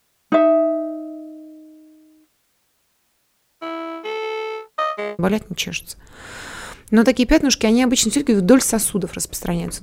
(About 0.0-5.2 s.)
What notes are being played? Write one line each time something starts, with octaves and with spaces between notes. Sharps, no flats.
D#4 E5
E4
A4
D#5
G#3